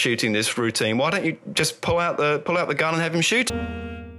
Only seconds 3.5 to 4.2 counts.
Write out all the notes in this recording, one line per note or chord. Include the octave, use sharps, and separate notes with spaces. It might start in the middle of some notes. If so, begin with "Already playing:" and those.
Already playing: E2 G2 A#3